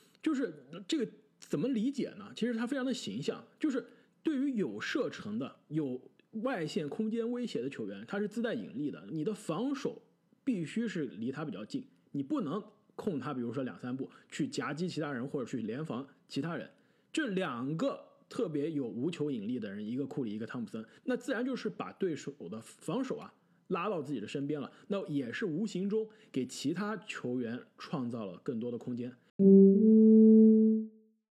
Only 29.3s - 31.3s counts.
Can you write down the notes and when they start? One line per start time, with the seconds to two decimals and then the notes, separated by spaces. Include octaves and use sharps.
29.39 G3
29.74 A3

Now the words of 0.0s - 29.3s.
就是这个怎么理解呢？其实它非常的形象，就是对于有射程的、有外线空间威胁的球员，他是自带引力的。你的防守必须是离他比较近，你不能控他，比如说两三步去夹击其他人或者去联防其他人。这两个特别有无球引力的人，一个库里，一个汤普森，那自然就是把对手的防守啊拉到自己的身边了。那也是无形中给其他球员创造了更多的空间。